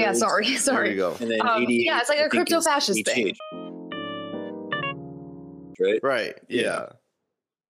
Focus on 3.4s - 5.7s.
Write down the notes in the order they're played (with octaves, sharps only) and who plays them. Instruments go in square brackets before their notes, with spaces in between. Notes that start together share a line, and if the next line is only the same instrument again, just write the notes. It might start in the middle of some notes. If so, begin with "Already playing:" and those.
Already playing: [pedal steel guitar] D#5
[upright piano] F3 A3 C4 D#4
[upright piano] G#2 F3 A3 C#4 [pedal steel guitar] D5
[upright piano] G3 A#3 D#4 G4 B4
[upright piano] D#2 C#3 F3 [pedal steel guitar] D5
[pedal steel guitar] C#5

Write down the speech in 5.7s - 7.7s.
Right? Right. Yeah.